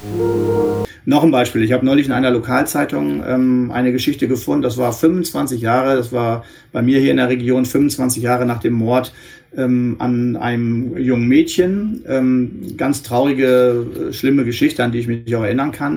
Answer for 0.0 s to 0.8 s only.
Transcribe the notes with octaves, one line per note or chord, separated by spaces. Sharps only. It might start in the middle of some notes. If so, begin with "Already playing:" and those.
Already playing: G#2
F3
A#4
G#2
A#4
G#2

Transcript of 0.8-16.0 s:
Noch ein Beispiel. Ich habe neulich in einer Lokalzeitung ähm, eine Geschichte gefunden. Das war 25 Jahre, das war bei mir hier in der Region 25 Jahre nach dem Mord ähm, an einem jungen Mädchen. Ähm, ganz traurige, äh, schlimme Geschichte, an die ich mich auch erinnern kann.